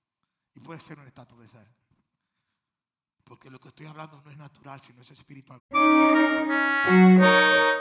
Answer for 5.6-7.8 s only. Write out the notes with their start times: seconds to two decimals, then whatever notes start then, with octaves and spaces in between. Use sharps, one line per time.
5.75 C#4 D#4 D6
6.14 A#4
6.49 C#4
6.86 F#3 F#4
7.21 D#4 A#4 C#5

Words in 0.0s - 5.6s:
y puedes ser un estatua de sal. Porque lo que estoy hablando no es natural, sino es espiritual.